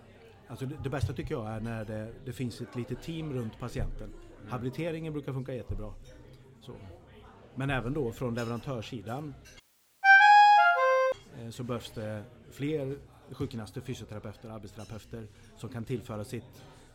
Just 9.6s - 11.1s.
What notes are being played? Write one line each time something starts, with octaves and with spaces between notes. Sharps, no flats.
G5
G#5
F5
C5